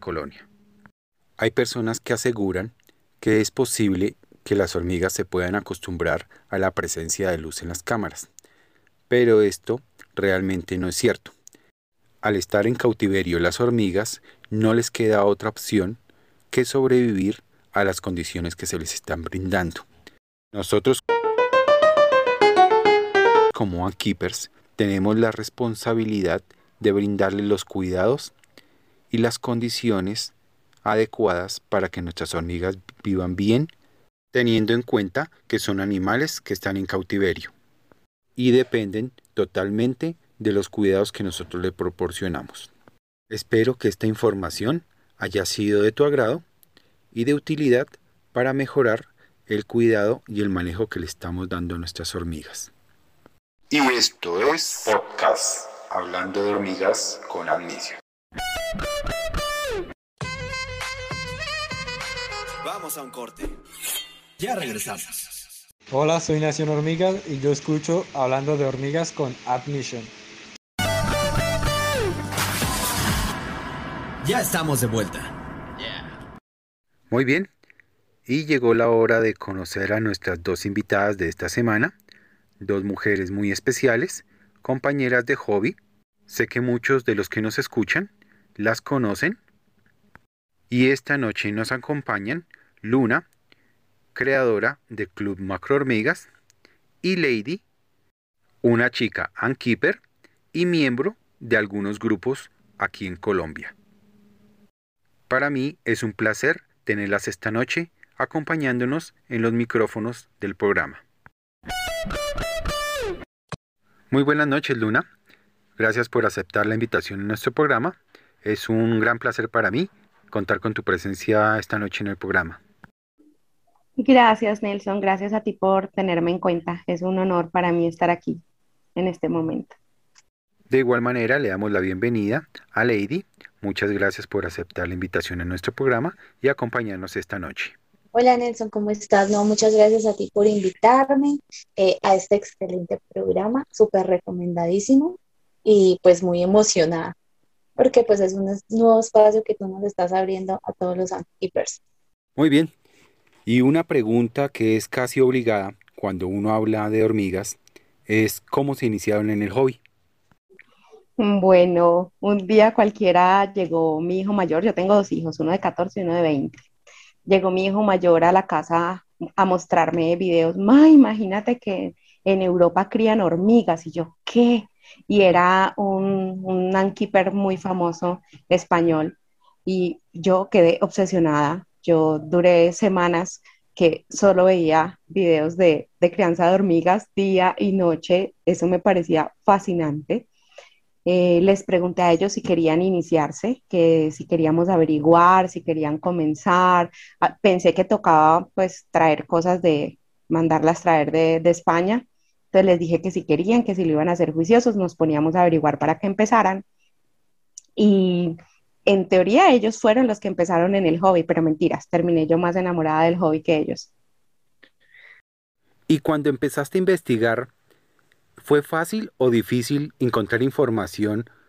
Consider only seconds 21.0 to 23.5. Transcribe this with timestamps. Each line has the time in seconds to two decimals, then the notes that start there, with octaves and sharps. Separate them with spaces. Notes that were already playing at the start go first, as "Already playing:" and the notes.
21.09 A#4
21.24 A4
21.38 B4
21.53 C5
21.68 D5
21.82 D#5
21.97 D5
22.12 C5
22.27 B4
22.41 G#4
22.56 F#4
22.71 A4
22.85 G#4
23.15 G4
23.25 A#4
23.35 A4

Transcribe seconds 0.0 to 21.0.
colonia. Hay personas que aseguran que es posible que las hormigas se puedan acostumbrar a la presencia de luz en las cámaras, pero esto realmente no es cierto. Al estar en cautiverio las hormigas no les queda otra opción que sobrevivir a las condiciones que se les están brindando. Nosotros